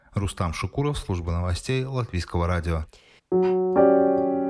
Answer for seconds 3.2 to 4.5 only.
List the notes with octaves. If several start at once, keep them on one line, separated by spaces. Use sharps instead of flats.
F#3
C#4 G4 D5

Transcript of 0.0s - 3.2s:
Рустам Шукуров, служба новостей Латвийского радио.